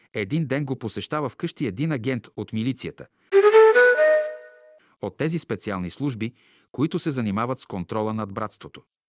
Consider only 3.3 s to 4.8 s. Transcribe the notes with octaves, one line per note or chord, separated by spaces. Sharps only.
G4
G#4
A4
B4
D#5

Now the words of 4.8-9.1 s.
от тези специални служби, които се занимават с контрола над братството.